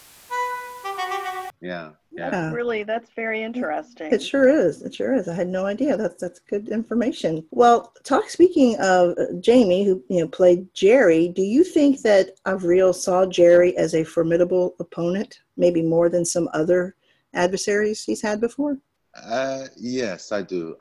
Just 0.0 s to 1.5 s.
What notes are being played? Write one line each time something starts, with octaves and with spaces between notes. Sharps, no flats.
B4
G4
F#4
G4
F#4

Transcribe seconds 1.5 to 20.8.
Yeah, yeah. That's really, that's very interesting. It sure is. It sure is. I had no idea. That's that's good information. Well, talk. Speaking of uh, Jamie, who you know played Jerry, do you think that Avril saw Jerry as a formidable opponent, maybe more than some other adversaries he's had before? Uh, yes, I do.